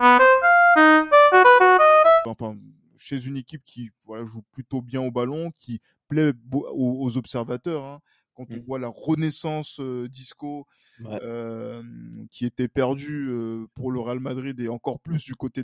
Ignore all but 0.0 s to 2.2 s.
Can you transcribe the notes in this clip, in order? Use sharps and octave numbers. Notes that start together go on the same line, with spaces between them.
B3
C5
F5
D#4
D5
F#4
B4
F#4
D#5
E5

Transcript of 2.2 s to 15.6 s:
enfin chez une équipe qui voilà joue plutôt bien au ballon, qui plaît aux, observateurs. Hein. Quand on mmh. voit la renaissance disco qui était perdue pour le Real Madrid et encore plus du côté